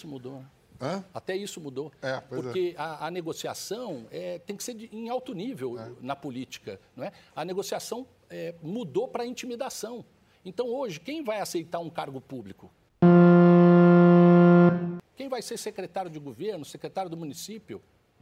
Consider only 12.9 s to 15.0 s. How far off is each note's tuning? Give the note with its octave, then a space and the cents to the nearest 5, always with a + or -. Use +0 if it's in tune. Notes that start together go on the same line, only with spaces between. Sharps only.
F3 +0